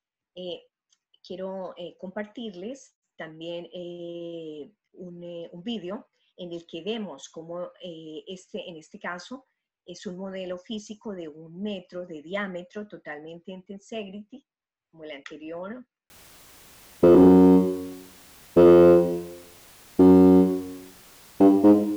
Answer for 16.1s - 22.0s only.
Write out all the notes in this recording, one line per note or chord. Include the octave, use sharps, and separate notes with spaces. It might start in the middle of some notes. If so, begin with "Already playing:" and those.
F2
F#2
F2
F#2
G2
G#2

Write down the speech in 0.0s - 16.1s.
eh, quiero eh, compartirles también eh, un, un vídeo en el que vemos cómo este, en este caso es un modelo físico de un metro de diámetro totalmente en Tensegrity, como el anterior.